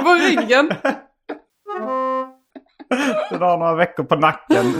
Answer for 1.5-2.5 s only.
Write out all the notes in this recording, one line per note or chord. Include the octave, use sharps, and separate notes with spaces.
G#4
F#4
A3
C4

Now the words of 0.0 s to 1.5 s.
På ryggen.